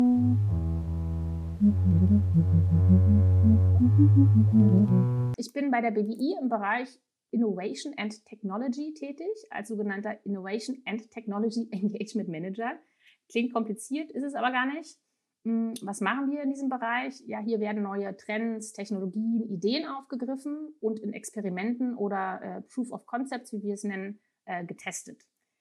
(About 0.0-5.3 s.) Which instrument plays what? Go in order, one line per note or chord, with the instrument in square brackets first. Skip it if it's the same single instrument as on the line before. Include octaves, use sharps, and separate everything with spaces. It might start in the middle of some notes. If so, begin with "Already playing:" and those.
Already playing: [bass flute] B3
[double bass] G#2
E2
E2
[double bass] F#2 [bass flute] G#3
[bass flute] F#3
E3
F#3
G#3
[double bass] F#2 [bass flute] E3
[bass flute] E3
[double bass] F#2 [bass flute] E3
[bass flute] F#3
G#3
A3
[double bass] G#2 [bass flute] B3
[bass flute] D4
C#4
A3
[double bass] A2 [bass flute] A3
[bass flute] G#3
F#3
G#3
[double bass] B2 [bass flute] F#3